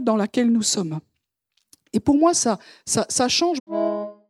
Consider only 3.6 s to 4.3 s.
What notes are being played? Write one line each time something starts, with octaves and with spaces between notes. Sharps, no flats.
G#3 E4